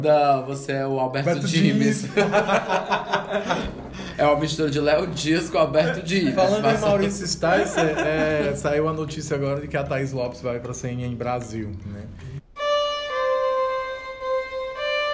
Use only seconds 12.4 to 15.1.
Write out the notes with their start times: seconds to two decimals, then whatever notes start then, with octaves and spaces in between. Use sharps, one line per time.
12.58 D5
13.12 C5
14.22 C5
14.77 D5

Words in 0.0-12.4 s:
Não, você é o Alberto, Alberto Dimes. Dimes. é uma mistura de Léo Dias com Alberto Dimes. Falando em Passa- Maurício Sticer, é, saiu a notícia agora de que a Thaís Lopes vai pra CNN Brasil, né?